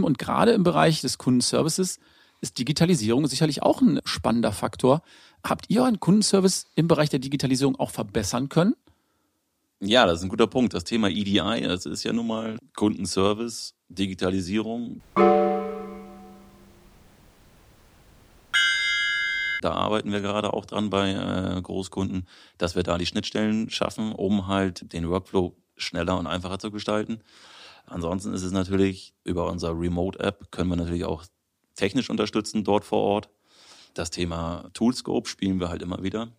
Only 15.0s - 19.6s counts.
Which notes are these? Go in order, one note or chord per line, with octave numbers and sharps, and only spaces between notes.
G3 F4 G#4 A4 D5 F#5
F6 G6 G#6 C7 F#7